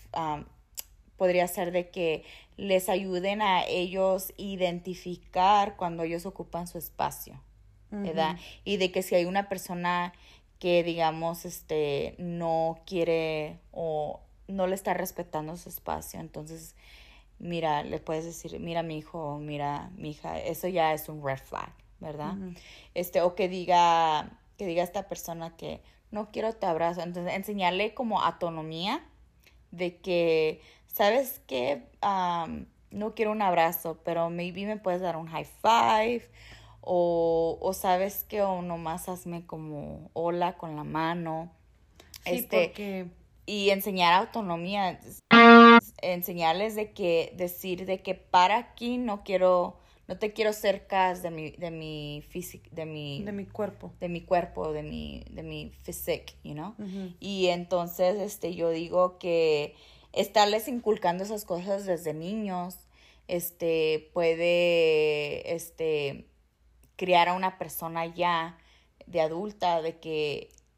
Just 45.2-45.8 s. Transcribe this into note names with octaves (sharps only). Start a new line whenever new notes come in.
A#3